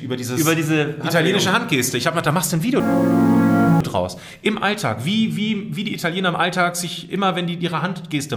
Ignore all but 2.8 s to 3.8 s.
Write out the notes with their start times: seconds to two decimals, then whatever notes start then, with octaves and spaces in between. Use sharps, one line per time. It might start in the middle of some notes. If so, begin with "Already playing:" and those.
Already playing: A2 F3 A#3 C#4
3.03 F3
3.34 C#4
3.64 E3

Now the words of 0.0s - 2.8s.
über dieses Über diese italienische Handgeste. Ich habe gedacht, da machst du ein Video